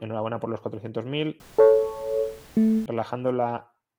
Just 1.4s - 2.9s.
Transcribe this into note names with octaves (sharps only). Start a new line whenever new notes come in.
A4 C#5
A3